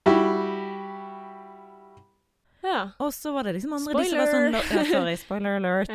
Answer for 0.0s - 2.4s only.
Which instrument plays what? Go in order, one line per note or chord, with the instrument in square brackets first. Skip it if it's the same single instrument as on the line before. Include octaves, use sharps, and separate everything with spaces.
[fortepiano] G3 E4 F#4 G4